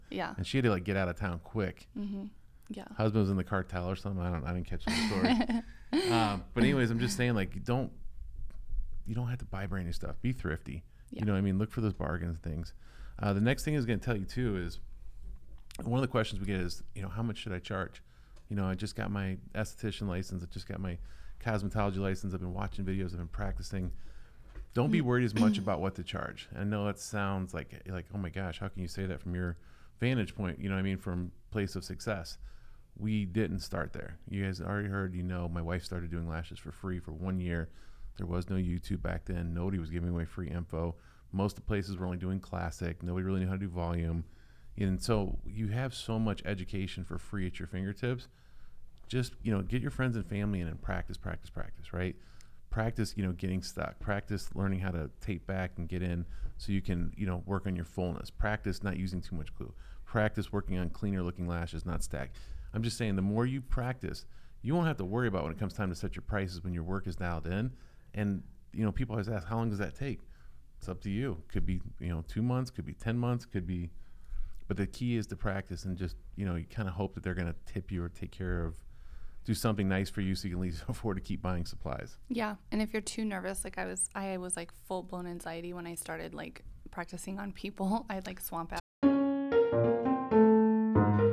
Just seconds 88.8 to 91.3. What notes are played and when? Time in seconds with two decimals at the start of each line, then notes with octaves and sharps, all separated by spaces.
89.03 C#4
89.52 A#4
89.72 A#2
89.84 A#3
90.05 C4
90.31 A3
90.95 G#2
91.19 A#4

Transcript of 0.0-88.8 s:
Yeah. And she had to like get out of town quick. Mm-hmm. Yeah. Husband was in the cartel or something. I don't. I didn't catch the story. um, but anyways, I'm just saying, like, don't you don't have to buy brand new stuff. Be thrifty. Yeah. You know, what I mean, look for those bargains things. Uh, the next thing is going to tell you too is one of the questions we get is, you know, how much should I charge? You know, I just got my esthetician license. I just got my cosmetology license. I've been watching videos. I've been practicing. Don't be worried as much about what to charge. I know that sounds like like oh my gosh, how can you say that from your vantage point? You know, what I mean, from place of success. We didn't start there. You guys already heard. You know, my wife started doing lashes for free for one year. There was no YouTube back then. Nobody was giving away free info. Most of the places were only doing classic. Nobody really knew how to do volume. And so you have so much education for free at your fingertips. Just, you know, get your friends and family in and practice, practice, practice, right? Practice, you know, getting stuck. Practice learning how to tape back and get in so you can, you know, work on your fullness. Practice not using too much glue. Practice working on cleaner looking lashes, not stacked. I'm just saying the more you practice, you won't have to worry about when it comes time to set your prices when your work is dialed in. And, you know, people always ask, how long does that take? It's up to you. Could be, you know, two months, could be 10 months, could be, but the key is to practice and just, you know, you kind of hope that they're going to tip you or take care of, do something nice for you so you can at least afford to keep buying supplies. Yeah, and if you're too nervous, like I was, I was like full blown anxiety when I started like practicing on people. I had like swamp ass.